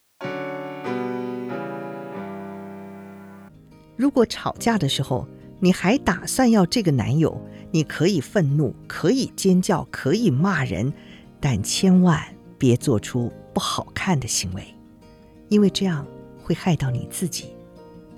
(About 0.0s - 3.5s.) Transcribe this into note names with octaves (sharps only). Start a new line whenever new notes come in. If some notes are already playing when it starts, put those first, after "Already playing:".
D3 F#3 C#4
B2 G3 B3
C#3 E3 G3
G2 E3 G3